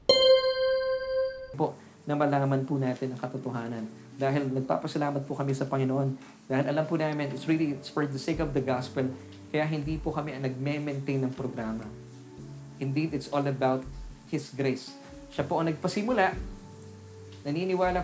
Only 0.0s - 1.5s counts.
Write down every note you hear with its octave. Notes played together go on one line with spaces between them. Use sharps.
C5